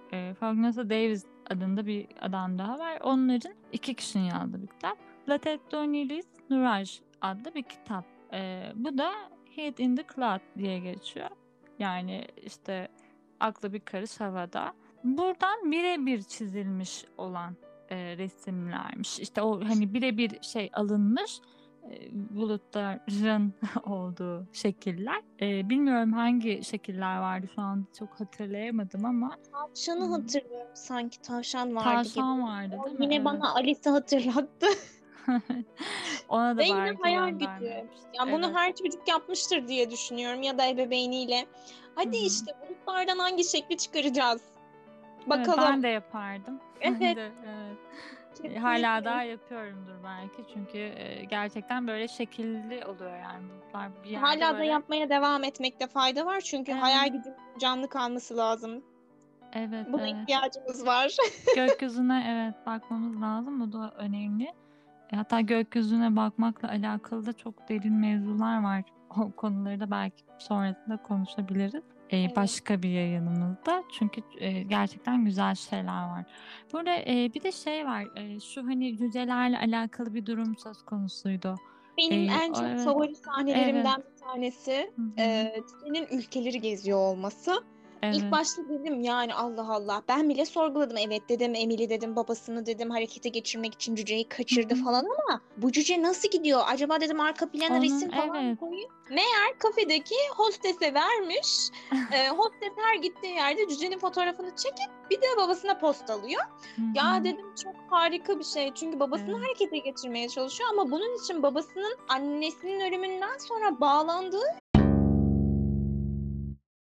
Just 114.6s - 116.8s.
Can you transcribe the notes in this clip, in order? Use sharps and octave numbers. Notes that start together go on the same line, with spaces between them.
C#2 F#2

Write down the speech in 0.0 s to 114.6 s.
E, Fagnasa Davis adında bir adam daha var. Onların iki kişinin yazdığı bir kitap. La Tête d'Onilis Nuraj adlı bir kitap. E, bu da Head in the Cloud diye geçiyor. Yani işte aklı bir karış havada. Buradan birebir çizilmiş olan e, resimlermiş. İşte o hani birebir şey alınmış e, bulutların olduğu şekiller. E, bilmiyorum hangi şekiller vardı şu an çok hatırlayamadım ama Tavşanı Hmm. hatırlıyorum sanki tavşan vardı tavşan gibi. vardı O değil mi? yine Evet. bana Alice'i hatırlattı. Ona da Ve yine hayal gücü. Yani bunu Evet. her çocuk yapmıştır diye düşünüyorum ya da ebeveyniyle. Hadi Hı hı. işte bulutlardan hangi şekli çıkaracağız? Evet, Bakalım. ben de yapardım. Evet. de, evet. Kesinlikle. Hala daha yapıyorumdur belki çünkü e, gerçekten böyle şekilli oluyor yani bulutlar bir Hala da böyle. yapmaya devam etmekte fayda var çünkü Evet. hayal gücümüzün canlı kalması lazım. Evet, Buna evet. ihtiyacımız var. Gökyüzüne evet bakmamız lazım. Bu da önemli. E, Hatta gökyüzüne bakmakla alakalı da çok derin mevzular var. O konuları da belki sonrasında konuşabiliriz. E, Evet. Başka bir yayınımızda. Çünkü e, gerçekten güzel şeyler var. Burada e, bir de şey var. e, şu hani cücelerle alakalı bir durum söz konusuydu. Benim Ee, en çok evet. favori sahnelerimden bir tanesi e, senin ülkeleri geziyor olması. Evet. İlk başta dedim yani Allah Allah ben bile sorguladım evet dedim Emily dedim babasını dedim harekete geçirmek için cüceyi kaçırdı falan ama bu cüce nasıl gidiyor acaba dedim arka plana Onun- resim falan evet. koyayım. Meğer kafedeki hostese vermiş e, hostes her gittiği yerde cücenin fotoğrafını çekip bir de babasına post alıyor. Ya dedim çok harika bir şey çünkü babasını Evet. harekete geçirmeye çalışıyor ama bunun için babasının annesinin ölümünden sonra bağlandığı